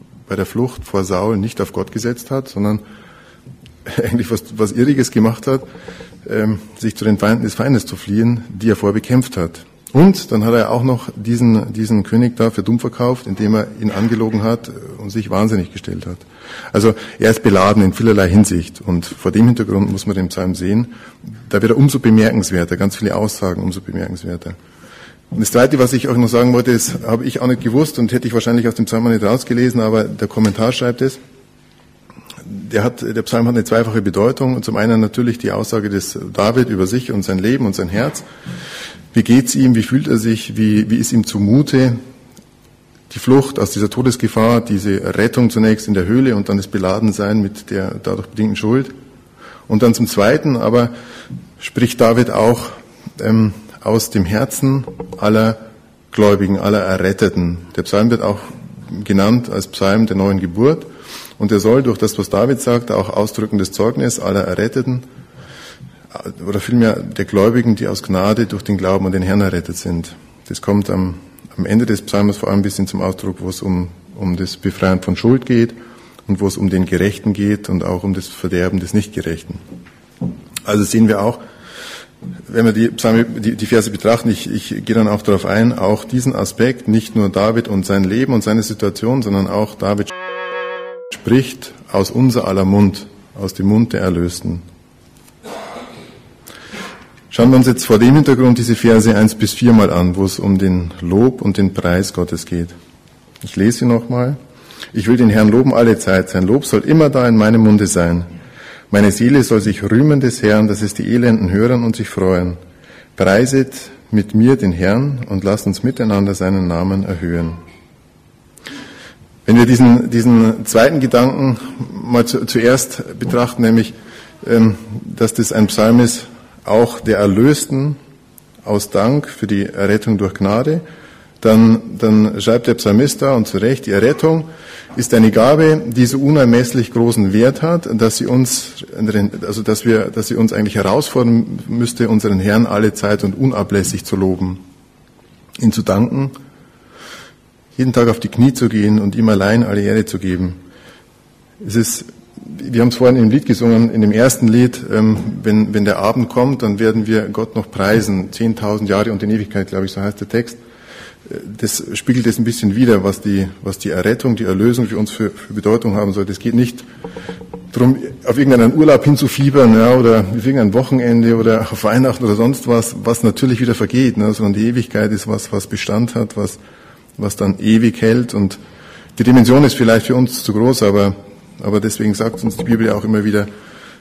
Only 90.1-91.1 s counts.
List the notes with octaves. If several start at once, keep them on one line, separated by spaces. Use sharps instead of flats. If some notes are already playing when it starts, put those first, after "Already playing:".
Already playing: F#3
B4
B4
B4